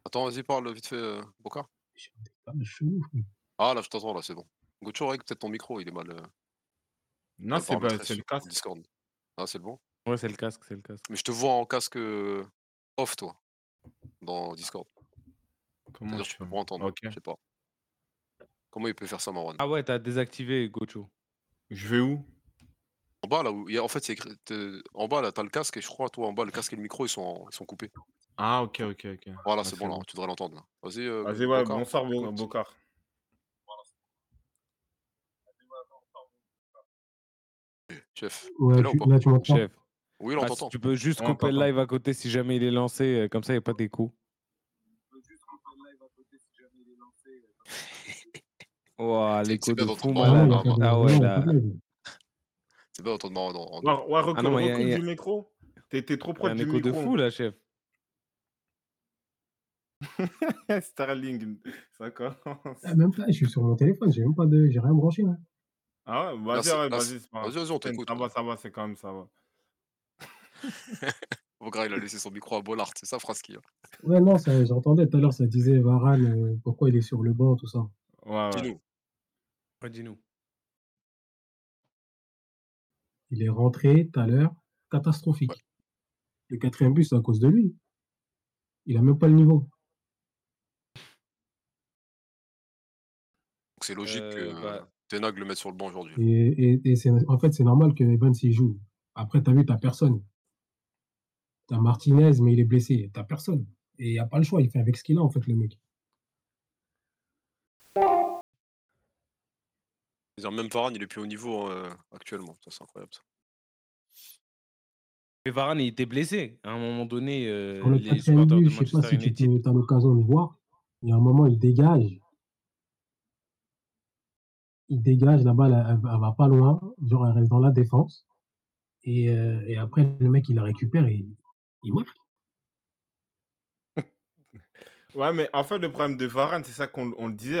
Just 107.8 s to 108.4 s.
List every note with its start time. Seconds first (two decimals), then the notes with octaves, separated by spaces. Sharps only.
107.96 G3
108.02 G4
108.08 F4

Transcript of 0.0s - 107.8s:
Attends, vas-y, parle vite fait, euh, Bokar. Ah. Ah, là, je t'entends, là, c'est bon. Gocho, règle peut-être ton micro, il est mal. euh. Non, c'est pas, le casque. Discord. Ah, c'est le bon? Ouais, c'est le casque, c'est le casque. Mais je te vois en casque euh, off, toi, dans Discord. Comment je tu peux entendre. Ok. Je sais pas. Comment il peut faire ça, Marwan? Ah ouais, t'as désactivé Gocho. Je vais où? En bas, là, où il y a, en fait, c'est en bas, là, t'as le casque et je crois, toi, en bas, le casque et le micro, ils sont, ils sont coupés. Ah, ok, ok, ok. Voilà, Ah, c'est bon, là, tu devrais l'entendre, là. Vas-y, euh, Vas-y, ouais, Bokar. bonsoir, Bo- Écoute. Bokar. Chef. Ouais, T'es là ou tu- pas là, tu m'entends Chef. Oui, là, Ah, on si t'entend. tu peux juste couper le live à côté si jamais il est lancé, euh, comme ça il n'y a pas d'écho. Ouah, C'est- l'écho c'est bien de fou, Ah malade. il y a pas de- Ah ouais, là. Ouais, ouais, recule, Ah non, mais y a- recule y a- du micro. T'es t'es trop Il y a proche un du écho de micro. fou là, chef. Starling, ça commence. Ah, même pas, je suis sur mon téléphone, j'ai même pas de, j'ai rien branché. Là. Ah ouais, vas-y, ouais, là, vas-y, c'est- pas. Vas-y, vas-y, on t'écoute. Ça va, ça va, c'est quand même ça va. Bokar, il a laissé son micro à Bollard, c'est ça, Fraski. hein. Ouais, non, ça, j'entendais tout à l'heure, ça disait Varane, euh, pourquoi il est sur le banc, tout ça. Ouais, ouais. Dis-nous. Ouais, Dis-nous. Il est rentré tout à l'heure, catastrophique. Le quatrième but, c'est à cause de lui. Il a même pas le niveau. Donc c'est logique Euh, que bah. Tenag le mette sur le banc aujourd'hui. Et, et, et c'est, en fait, c'est normal que Evans y joue. Après, t'as vu, t'as personne. T'as Martinez, mais il est blessé. T'as personne. Et il n'y a pas le choix. Il fait avec ce qu'il a, en fait, le mec.